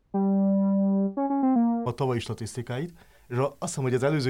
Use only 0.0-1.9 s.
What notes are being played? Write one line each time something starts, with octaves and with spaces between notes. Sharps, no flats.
G3
C#4
C#4
C4
A#3